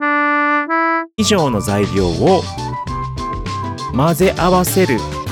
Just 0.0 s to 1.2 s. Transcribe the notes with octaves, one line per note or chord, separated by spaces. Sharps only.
D4
E4